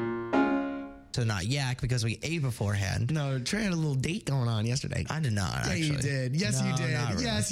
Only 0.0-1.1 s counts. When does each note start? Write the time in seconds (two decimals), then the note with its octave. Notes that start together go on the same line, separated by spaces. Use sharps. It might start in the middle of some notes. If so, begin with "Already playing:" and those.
Already playing: A#2
0.33 G#3 C#4 F4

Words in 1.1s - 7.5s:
to not yak because we ate beforehand. No, Trey had a little date going on yesterday. I did not. Yeah, actually. you did. Yes, No, you did. really. Yes,